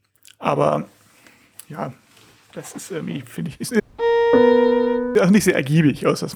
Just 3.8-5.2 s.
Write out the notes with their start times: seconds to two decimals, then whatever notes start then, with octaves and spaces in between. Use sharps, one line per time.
4.00 A#4
4.33 B3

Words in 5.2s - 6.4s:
auch nicht sehr ergiebig aus, was